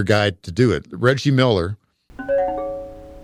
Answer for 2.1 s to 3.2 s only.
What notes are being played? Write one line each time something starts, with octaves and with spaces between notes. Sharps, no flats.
C#4
C#5
F#5
D#4
G#4